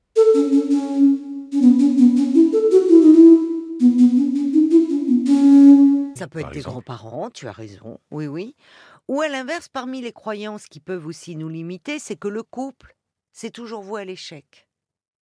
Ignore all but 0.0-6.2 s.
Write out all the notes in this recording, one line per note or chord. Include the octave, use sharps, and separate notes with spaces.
A4
C#4
C#4
C#4
C#4
B3
C#4
B3
C#4
E4
A4
F#4
E4
D#4
E4
B3
B3
C#4
C#4
D#4
E4
C#4
B3
C#4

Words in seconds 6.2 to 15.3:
ça peut être des grands-parents, tu as raison, oui, oui. Ou à l'inverse, parmi les croyances qui peuvent aussi nous limiter, c'est que le couple, c'est toujours voué à l'échec.